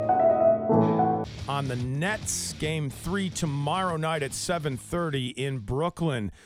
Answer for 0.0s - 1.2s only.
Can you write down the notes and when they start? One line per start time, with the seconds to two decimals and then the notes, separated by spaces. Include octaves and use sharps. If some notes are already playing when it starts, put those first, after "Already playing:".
Already playing: A2 D#5
0.09 F#5
0.20 E5
0.30 D#5
0.40 E5
0.69 A2 E3 A3
0.99 F#5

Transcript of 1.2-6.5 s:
on the Nets. Game 3 tomorrow night at 7:30 in Brooklyn.